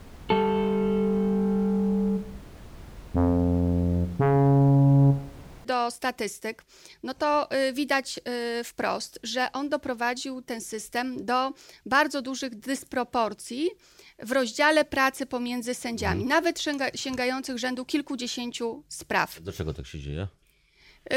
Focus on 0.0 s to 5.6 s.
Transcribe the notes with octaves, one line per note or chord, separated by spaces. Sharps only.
G3 A4
F2
C#3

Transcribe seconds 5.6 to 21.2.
do statystyk, no to widać wprost, że on doprowadził ten system do bardzo dużych dysproporcji w rozdziale pracy pomiędzy sędziami, mhm. nawet sięga, sięgających rzędu kilkudziesięciu spraw. Dlaczego tak się dzieje?